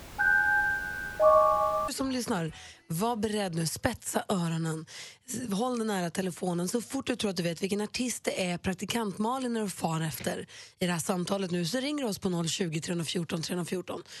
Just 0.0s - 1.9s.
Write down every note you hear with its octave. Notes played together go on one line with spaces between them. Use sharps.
G#5 F#6 G6
D#5 G#5 C#6 D6